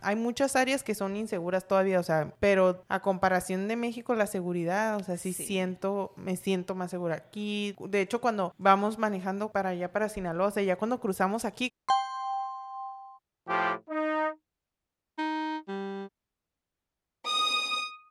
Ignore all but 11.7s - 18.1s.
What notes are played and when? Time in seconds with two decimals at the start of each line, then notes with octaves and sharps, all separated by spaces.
11.89 G5 C6
13.47 A2 F3 G4
13.89 D#4
15.18 D#4
15.68 G3
17.27 D#6